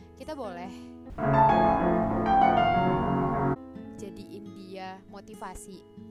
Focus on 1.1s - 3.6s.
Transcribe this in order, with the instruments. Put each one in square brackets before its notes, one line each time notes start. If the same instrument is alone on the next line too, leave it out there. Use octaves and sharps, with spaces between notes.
[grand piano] D2 C#3
A1 A5
A2 F3 G#5
A1
A2 F3
A1
A2 F3
A1 G5
A2 F3 F#5
D#2 F5
C#3 F#3
D#2
C#3 F#3
D#2
C#3 F#3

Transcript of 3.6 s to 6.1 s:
jadiin dia motivasi.